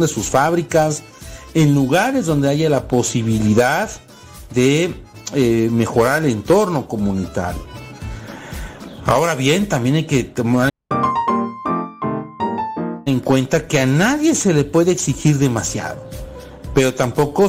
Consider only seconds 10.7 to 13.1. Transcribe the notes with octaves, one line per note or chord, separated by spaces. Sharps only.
C3 G3 A#3 D#4 D6
C6
A#5
A#2 G3 A#3 C6
F3 A3 C4 D#4 D6
C3 D#3 A3 C6
A2 G3 A#3 A#5
A5
F3 A#3 D#4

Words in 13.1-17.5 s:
en cuenta que a nadie se le puede exigir demasiado, pero tampoco